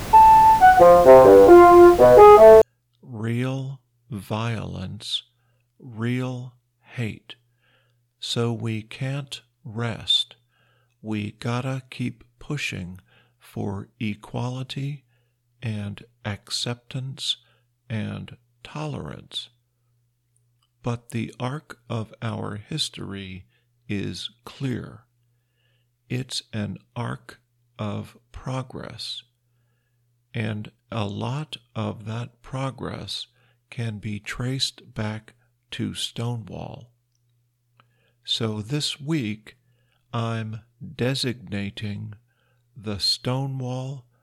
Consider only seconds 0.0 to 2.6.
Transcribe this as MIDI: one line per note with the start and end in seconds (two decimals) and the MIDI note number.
0.14 0.51 81
0.61 0.75 78
0.79 0.99 53
1.05 1.23 48
1.25 1.48 43
1.49 1.87 65
1.99 2.16 47
2.18 2.36 68
2.38 2.57 57